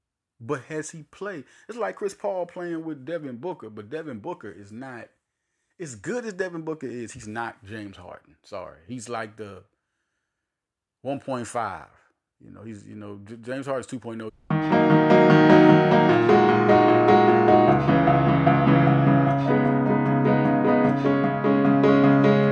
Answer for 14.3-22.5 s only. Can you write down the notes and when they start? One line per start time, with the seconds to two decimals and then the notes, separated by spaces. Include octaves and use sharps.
14.50 D#3
14.70 F#3 A#3 D#4
14.90 D#3
15.10 F#3 A#3 D#4
15.30 D#3
15.49 F#3 A#3 D#4
15.69 D#3
15.89 F#3 A#3 D#4
16.09 A#2
16.29 G#3 D#4 F#4
16.49 A#2
16.69 G#3 D#4 F#4
16.88 A#2
17.08 G#3 D#4 F#4
17.28 A#2
17.48 G#3 D#4 F#4
17.68 C#2
17.88 C#3 E3
18.07 C#2
18.27 C#3 E3
18.47 C#2
18.67 C#3 E3
18.87 C#2
19.06 C#3 E3
19.27 C#3
19.46 G#3 B3 D#4
19.66 C#3
19.86 G#3 B3 D#4
20.05 C#3
20.25 G#3 B3 D#4
20.45 C#3
20.64 G#3 B3 D#4
20.84 C#3
21.04 G#3 C#4
21.24 C#3
21.44 G#3 C#4
21.65 C#3
21.83 G#3 C#4
22.04 C#3
22.24 G#3 C#4